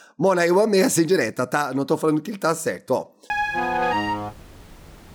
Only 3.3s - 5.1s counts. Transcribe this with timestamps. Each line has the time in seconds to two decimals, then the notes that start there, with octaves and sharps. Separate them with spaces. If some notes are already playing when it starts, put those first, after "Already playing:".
Already playing: G#5
3.53 F3 B3
3.81 G#5
3.91 G#2 A#5